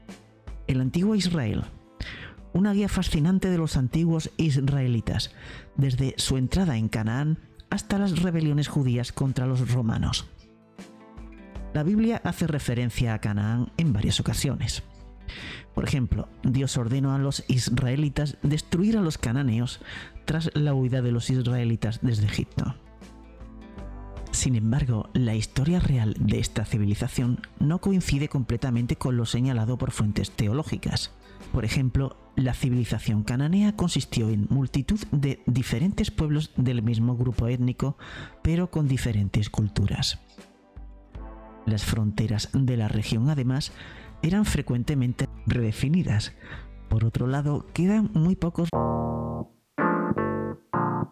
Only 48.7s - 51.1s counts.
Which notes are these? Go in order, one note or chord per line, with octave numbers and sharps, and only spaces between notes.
D#2 A#2
F3 G#3 A3 B3 C#4 D4
G1 A3
A#2 D3 F3 G#3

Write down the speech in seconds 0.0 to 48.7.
El antiguo Israel, una guía fascinante de los antiguos israelitas, desde su entrada en Canaán hasta las rebeliones judías contra los romanos. La Biblia hace referencia a Canaán en varias ocasiones. Por ejemplo, Dios ordenó a los israelitas destruir a los cananeos tras la huida de los israelitas desde Egipto. Sin embargo, la historia real de esta civilización no coincide completamente con lo señalado por fuentes teológicas. Por ejemplo, la civilización cananea consistió en multitud de diferentes pueblos del mismo grupo étnico, pero con diferentes culturas. Las fronteras de la región además eran frecuentemente redefinidas. Por otro lado, quedan muy pocos